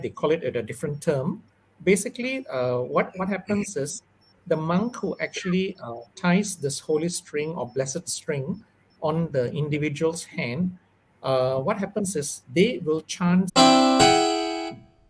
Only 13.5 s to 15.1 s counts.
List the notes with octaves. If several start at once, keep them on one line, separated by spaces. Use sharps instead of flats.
C4 D4 E4 E5 G5
E4 G#4 F#5 G5